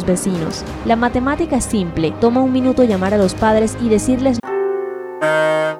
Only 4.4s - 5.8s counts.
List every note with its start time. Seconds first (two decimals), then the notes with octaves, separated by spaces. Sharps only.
4.43 C3 F#4 A4
5.22 D#3 D#4